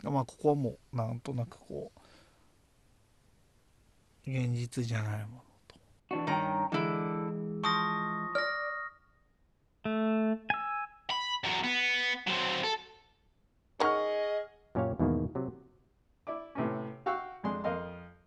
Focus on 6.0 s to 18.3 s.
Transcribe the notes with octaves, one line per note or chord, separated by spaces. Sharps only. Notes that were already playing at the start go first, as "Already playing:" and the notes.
E3 D4 F#4
G2 D#3 C#4 G5 A#5
D3 E3 G#3 E4
F3 C#6 D#6 A#6
D5 F6 A#6
A3
G#5 E6
B5
E2 F#3
B3
F#3 C4
A4
D#3 C#4 G#4 D#5 F#5 C#6 F6
F#2 A#2 C#4 G4 C#5 F5
E2 G#2 B2 D#3 A#3
C3 F#3
E4 D5 D6
A2 C3 B3 C#4
F#4 F5 G5 C#6 E6 F#6
F2 G#3 D4 C6
F2 A#4 D#5 F5 C6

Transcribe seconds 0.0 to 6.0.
まあ、ここはもう、なんとなくこう、現実じゃないものと。